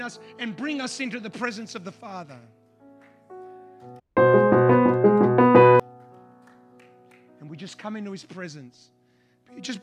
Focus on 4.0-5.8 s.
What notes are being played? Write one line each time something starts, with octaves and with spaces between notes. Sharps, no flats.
B2 C5
G#3
B2
B3
B2
G#3
B2
B3
B2 B4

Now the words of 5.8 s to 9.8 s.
And we just come into His presence just